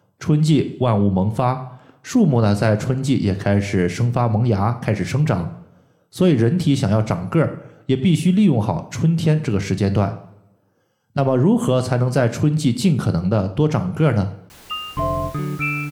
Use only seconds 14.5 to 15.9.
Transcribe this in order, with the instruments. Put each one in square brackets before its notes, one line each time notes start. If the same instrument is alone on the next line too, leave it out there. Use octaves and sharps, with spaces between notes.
[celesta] D#6 F7
[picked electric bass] F1 D3 [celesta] C5 E5 C6
[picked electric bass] D3 F#3 [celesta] D#6
[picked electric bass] D3 [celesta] E6 D7 E7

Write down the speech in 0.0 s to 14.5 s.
春季万物萌发，树木呢在春季也开始生发萌芽，开始生长。所以人体想要长个儿，也必须利用好春天这个时间段。那么如何才能在春季尽可能的多长个儿呢？